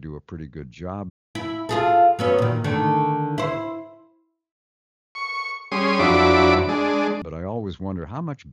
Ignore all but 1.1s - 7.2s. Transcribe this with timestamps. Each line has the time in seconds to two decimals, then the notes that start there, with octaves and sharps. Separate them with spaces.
1.35 E4
1.69 F4 G#4 A4
2.19 F#3 B3 C#4
2.38 A#2 D#3
2.64 D3 D#3 A3
3.38 E4 C5
5.15 C#6
5.72 G3 C#4 G#4 C6 D#6
5.99 F2 F#3 D4 E4 B5 D6
6.69 G#3 D4